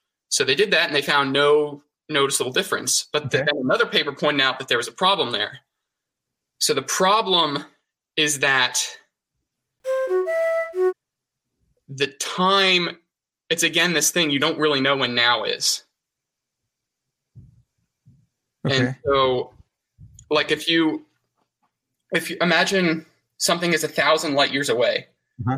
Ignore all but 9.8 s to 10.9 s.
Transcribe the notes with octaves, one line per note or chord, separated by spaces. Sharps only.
C5
F#4
E5
F#4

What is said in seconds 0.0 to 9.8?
So they did that and they found no noticeable difference. But Okay. then another paper pointed out that there was a problem there. So the problem is that